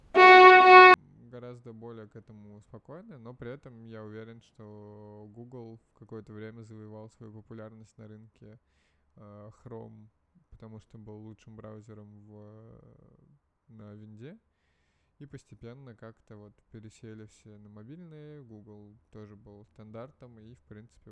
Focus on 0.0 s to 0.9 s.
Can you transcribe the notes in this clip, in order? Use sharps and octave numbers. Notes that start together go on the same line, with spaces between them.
F#4
F#4